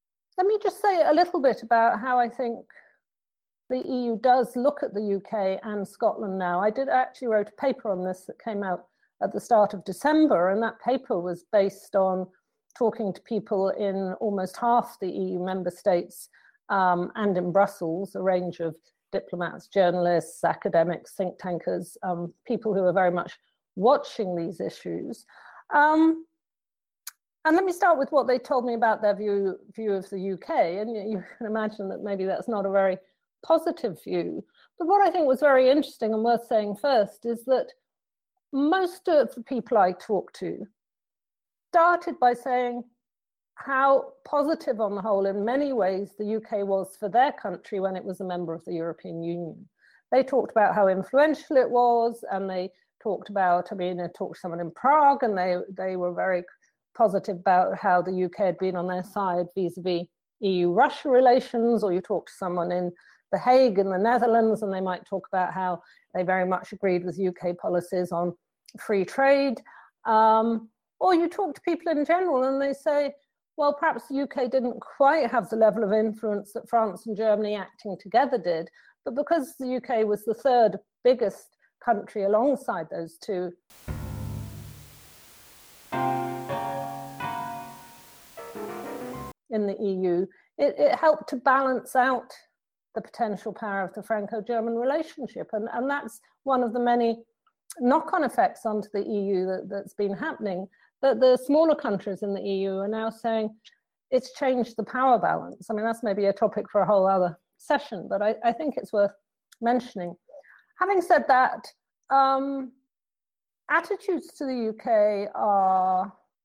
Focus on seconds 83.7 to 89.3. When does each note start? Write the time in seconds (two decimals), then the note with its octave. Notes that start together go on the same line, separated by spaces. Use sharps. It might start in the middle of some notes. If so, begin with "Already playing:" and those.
83.88 G#1 D2
85.92 C3 A#3 F4 C5 G5
86.49 C#3 A#3 C#5 G5
87.20 A#3 F#4 B4
88.37 A#4 D5 E5
88.55 G#3 D#4 F4 G#4 A4
88.68 F4 A#4 E5 F#5 D6
88.84 C#4 D#4 A#4 B4 D5
89.00 B3 F#4 G4
89.13 C#2 C6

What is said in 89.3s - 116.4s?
in the EU, it, it helped to balance out the potential power of the Franco-German relationship. And, and that's one of the many knock-on effects onto the EU that, that's been happening, that the smaller countries in the EU are now saying it's changed the power balance. I mean, that's maybe a topic for a whole other session, but I, I think it's worth mentioning. Having said that, um, attitudes to the UK are